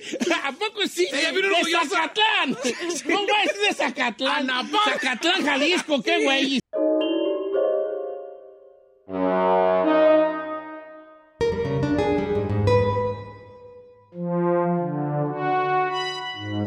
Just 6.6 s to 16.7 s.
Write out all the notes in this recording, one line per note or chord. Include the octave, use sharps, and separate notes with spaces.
D#4 F#4 A4 C#5 D#5
E4 F#4 D5 F7 G7
G4
G4 G#4 C5 C#5 D#5 F5
F#2
D#4
A#4
G3
C#3
D4
G#4
G3
G#2
G#2
B4
F3
D3
F#4
B5
G#2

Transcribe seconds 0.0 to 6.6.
¿A poco sí? Ella vino ¡De. Zacatlán! ¿Cómo es de Zacatlán? Zacatlán, Jalisco, qué güey.